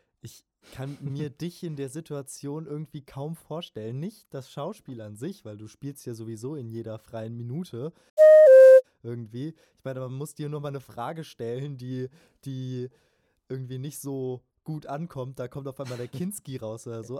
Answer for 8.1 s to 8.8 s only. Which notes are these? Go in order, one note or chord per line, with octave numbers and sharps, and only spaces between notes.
D#5
C5